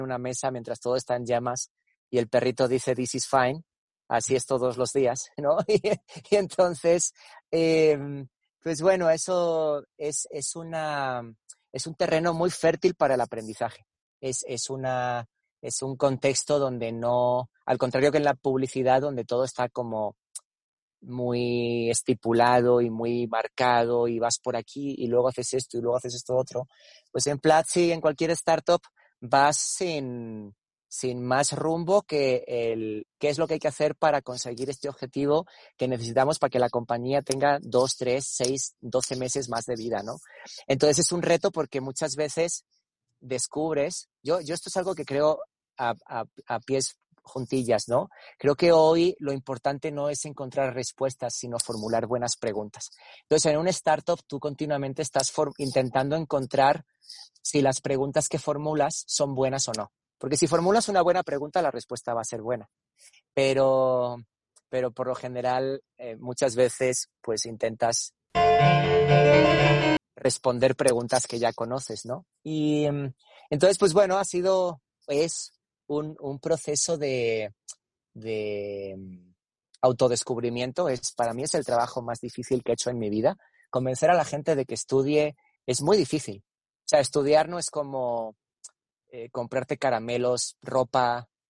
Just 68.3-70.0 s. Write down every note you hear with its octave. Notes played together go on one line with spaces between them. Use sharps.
F2 F4
D3
F3
F2
D3 F3
D4
F2 D#4
F4
E4
D3 F3 F4
E4
D#4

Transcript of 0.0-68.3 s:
una mesa mientras todo está en llamas y el perrito dice this is fine, así es todos los días, ¿no? y, y entonces, eh, pues bueno, eso es, es una es un terreno muy fértil para el aprendizaje. Es, es, una, es un contexto donde no, al contrario que en la publicidad, donde todo está como muy estipulado y muy marcado y vas por aquí y luego haces esto y luego haces esto otro, pues en Platzi, en cualquier startup, vas sin, sin más rumbo que el qué es lo que hay que hacer para conseguir este objetivo que necesitamos para que la compañía tenga dos, tres, seis, doce meses más de vida, ¿no? Entonces es un reto porque muchas veces descubres, yo, yo esto es algo que creo a, pies juntillas, ¿no? Creo que hoy lo importante no es encontrar respuestas, sino formular buenas preguntas. Entonces, en un startup tú continuamente estás intentando encontrar si las preguntas que formulas son buenas o no. Porque si formulas una buena pregunta, la respuesta va a ser buena. Pero, pero por lo general, eh, muchas veces, pues intentas